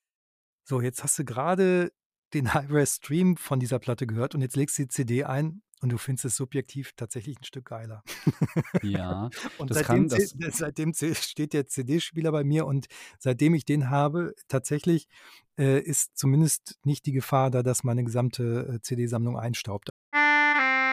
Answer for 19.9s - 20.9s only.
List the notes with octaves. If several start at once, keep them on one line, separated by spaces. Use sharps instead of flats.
D4
D4
C4